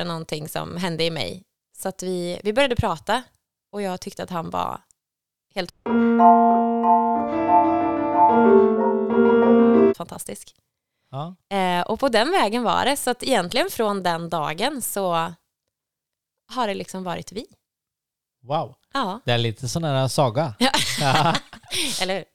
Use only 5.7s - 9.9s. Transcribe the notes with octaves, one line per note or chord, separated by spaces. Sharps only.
A#3 A#4
F5 A5 C6
A#4
F5 A5 C6
D4 A#4
E4
D4 F5 A5 C6
E4
D4 A#4
D4
D4 F5 A5 C6
A#3
A3 G4
C5 E5 A#5
A#3 G4
A#3
A#3 C5 E5 A#5
C4
E4 G4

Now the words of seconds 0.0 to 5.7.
någonting som hände i mig. Så att vi, vi började prata och jag tyckte att han var helt